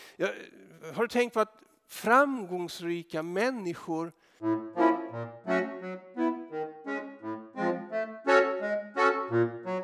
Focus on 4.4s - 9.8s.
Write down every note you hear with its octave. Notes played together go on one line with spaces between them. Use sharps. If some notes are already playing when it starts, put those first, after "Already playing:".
A2
F3 A#3 C#4 E4
A#2
F#3 A3 C#4 F#4
F#3
B3 E4
D#3
G#3 C#4
A2
F3 G#3 C4
A3
C#4 F#4 A4 C#5
G#3
C#4 F#4 A4
A#2
F#3